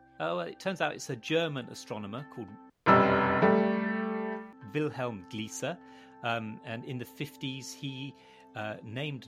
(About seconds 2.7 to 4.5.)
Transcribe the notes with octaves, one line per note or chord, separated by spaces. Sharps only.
F1 B1 F#2 G3 E6
G3 A3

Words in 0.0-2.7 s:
Oh, well, it turns out it's a German astronomer called